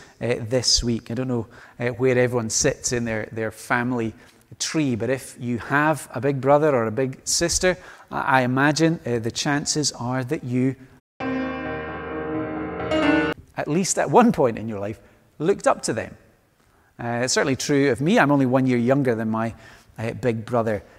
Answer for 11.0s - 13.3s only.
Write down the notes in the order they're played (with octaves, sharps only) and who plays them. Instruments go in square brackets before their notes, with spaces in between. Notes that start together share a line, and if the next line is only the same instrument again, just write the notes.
[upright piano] D#2 C4
D#3
D#2
F1
D#3
D#2
F1
D#2
D#4
D#3 D4